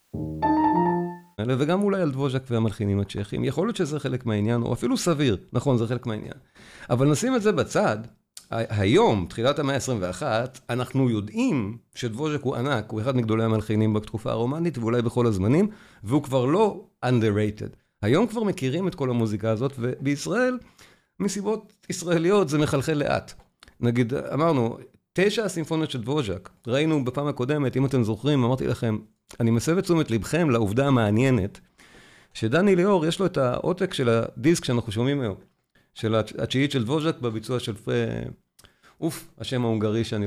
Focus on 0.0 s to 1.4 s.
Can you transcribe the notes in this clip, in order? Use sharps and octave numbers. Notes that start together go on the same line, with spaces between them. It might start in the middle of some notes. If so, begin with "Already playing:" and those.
D#2
D#4 A5
A#5
A5
F3 A#5
A5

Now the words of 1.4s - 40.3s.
האלה, וגם אולי על דבוז'ק והמלחינים הצ'כים. יכול להיות שזה חלק מהעניין, או אפילו סביר, נכון, זה חלק מהעניין. אבל נשים את זה בצד, היום, תחילת המאה ה-21, אנחנו יודעים שדבוז'ק הוא ענק, הוא אחד מגדולי המלחינים בתקופה הרומנית, ואולי בכל הזמנים, והוא כבר לא underrated. היום כבר מכירים את כל המוזיקה הזאת, ובישראל, מסיבות ישראליות זה מחלחל לאט. נגיד, אמרנו, תשע הסימפוניות של דבוז'ק, ראינו בפעם הקודמת, אם אתם זוכרים, אמרתי לכם, אני מסב את תשומת לבכם לעובדה המעניינת, שדני ליאור, יש לו את העותק של הדיסק שאנחנו שומעים היום, של התשיעית של דבוז'ק בביצוע של פרי... אוף, השם ההונגרי שאני